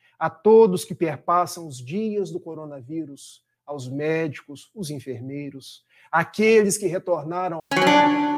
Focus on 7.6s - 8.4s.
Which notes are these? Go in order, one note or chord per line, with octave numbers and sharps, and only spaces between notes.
C#4
F#3
C#4
D4